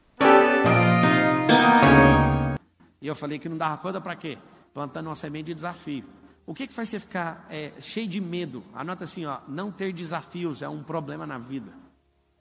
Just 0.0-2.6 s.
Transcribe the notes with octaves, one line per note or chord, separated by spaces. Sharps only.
B3 C#4 G4 A4 D5
A#2 F3 F4 D#5 D7
C3 D#4
A#3 B3 D#4 G5
D2 C#3 C#5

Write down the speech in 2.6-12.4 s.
E eu falei que não dava conta para quê? Plantando uma semente de desafio. O que, que faz você ficar é, cheio de medo? Anota assim, ó, não ter desafios é um problema na vida.